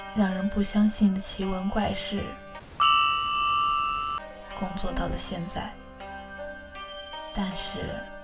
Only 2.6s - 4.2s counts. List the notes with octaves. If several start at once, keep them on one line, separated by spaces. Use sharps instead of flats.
D6 E6 F7 F#7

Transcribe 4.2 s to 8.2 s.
工作到了现在。但是，